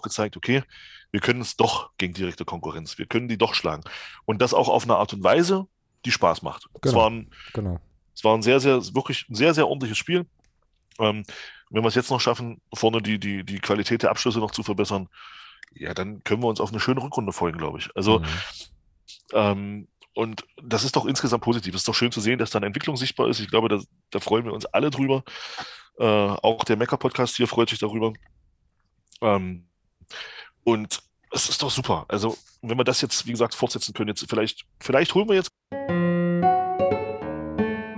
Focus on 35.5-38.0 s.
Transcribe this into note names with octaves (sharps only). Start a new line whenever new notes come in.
C#4
F3
F#4
C#5
A4
D#2
A3